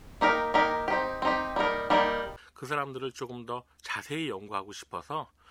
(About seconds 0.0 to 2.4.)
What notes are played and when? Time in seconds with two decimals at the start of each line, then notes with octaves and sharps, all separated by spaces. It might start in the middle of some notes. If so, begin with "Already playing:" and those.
0.21 A#3 D#4 G4 A#4
0.54 A#3 D#4 G4 A#4
0.88 C4 D#4 G4
1.22 C4 D#4 G4
1.56 G3 A#3 D#4 A#4
1.90 G3 A#3 D#4 A#4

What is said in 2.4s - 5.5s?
그 사람들을 조금 더 자세히 연구하고 싶어서